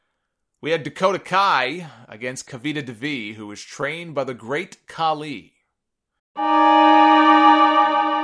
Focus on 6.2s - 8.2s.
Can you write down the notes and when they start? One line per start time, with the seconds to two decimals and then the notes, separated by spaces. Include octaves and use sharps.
6.39 D#4 D5 G#5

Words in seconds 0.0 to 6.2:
We had Dakota Kai against Kavita Devi, who was trained by the great Khali.